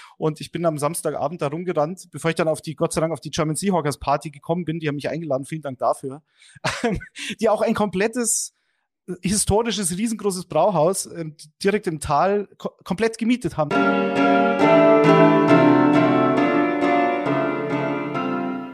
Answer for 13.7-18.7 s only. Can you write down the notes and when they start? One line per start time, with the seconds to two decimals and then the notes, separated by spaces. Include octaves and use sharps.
13.71 G3 A#3 C#4
14.16 G3 A#3 C#4
14.59 E3 A3 D4 G4
15.04 E3 A3 D4 G4
15.48 C3 F3 A3 D4 F#4
15.93 C3 F3 A3 D4 F#4
16.37 F#3 B3 D4 F4
16.81 F#3 B3 D4 F4
17.26 C#3 F3 A3 D4
17.70 C#3 F3 A3 D4
18.14 G3 C4 F4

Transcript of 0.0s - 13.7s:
Und ich bin am Samstagabend da rumgerannt, bevor ich dann auf die, Gott sei Dank, auf die German Seahawkers Party gekommen bin. Die haben mich eingeladen. Vielen Dank dafür. die auch ein komplettes historisches, riesengroßes Brauhaus äh, direkt im Tal ko komplett gemietet haben.